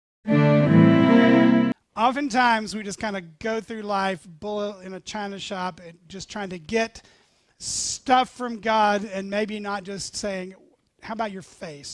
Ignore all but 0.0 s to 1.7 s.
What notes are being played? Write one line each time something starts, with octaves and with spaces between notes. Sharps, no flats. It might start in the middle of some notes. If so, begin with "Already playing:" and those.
D3 A3 D4
A2 E3 G3 C4 E4
C3 G3 A#3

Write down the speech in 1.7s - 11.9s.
oftentimes we just kind of go through life, bullet in a china shop, just trying to get stuff from God, and maybe not just saying, how about your face?